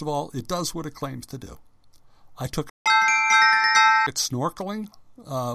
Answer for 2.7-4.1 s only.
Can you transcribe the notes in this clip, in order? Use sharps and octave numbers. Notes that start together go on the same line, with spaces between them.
A5 E6 G6 C7
C7
D7
A5 E6 G6 C7
A#6
A6
A#6
A5 E6 G6 C7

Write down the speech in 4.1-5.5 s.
it snorkeling uh,